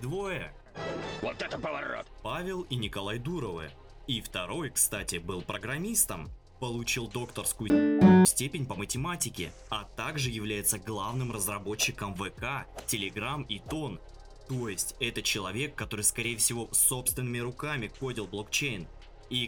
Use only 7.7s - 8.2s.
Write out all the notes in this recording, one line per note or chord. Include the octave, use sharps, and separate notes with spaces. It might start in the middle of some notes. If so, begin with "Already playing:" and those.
Already playing: A3 D4
F#3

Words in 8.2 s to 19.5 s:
степень по математике, а также является главным разработчиком ВК, Telegram и Тон. То есть это человек, который скорее всего собственными руками кодил блокчейн. И